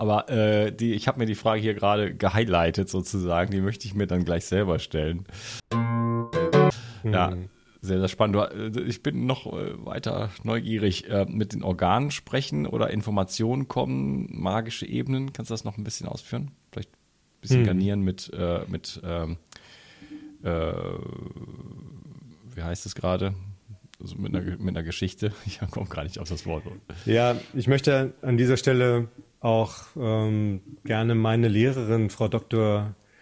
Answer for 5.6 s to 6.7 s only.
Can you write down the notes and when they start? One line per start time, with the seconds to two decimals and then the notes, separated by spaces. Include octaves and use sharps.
5.71 A#2
6.33 F2 E3
6.53 D3 F#3